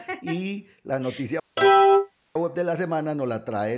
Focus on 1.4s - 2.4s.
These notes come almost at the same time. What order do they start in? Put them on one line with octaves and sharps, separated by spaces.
E5 G4 B4